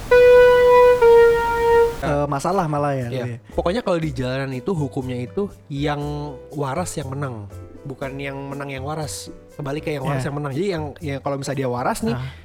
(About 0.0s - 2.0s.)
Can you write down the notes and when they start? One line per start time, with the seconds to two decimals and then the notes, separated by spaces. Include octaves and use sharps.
0.11 B4
1.02 A#4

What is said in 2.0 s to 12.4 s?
eh, masalah malah ya. Iya. lebih. Pokoknya kalau di jalanan itu hukumnya itu yang waras yang menang, bukan yang menang yang waras. Kembali ke yang waras Iya. yang menang. Jadi yang yang kalau misalnya dia waras nih, Ah.